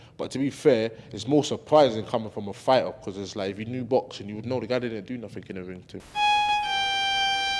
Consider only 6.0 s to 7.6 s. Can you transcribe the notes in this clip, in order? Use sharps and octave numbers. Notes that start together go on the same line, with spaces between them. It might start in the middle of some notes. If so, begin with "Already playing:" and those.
G#5
G5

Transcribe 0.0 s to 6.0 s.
But to be fair, it's more surprising coming from a fighter because it's like if you knew boxing, you would know the guy didn't do nothing in the ring to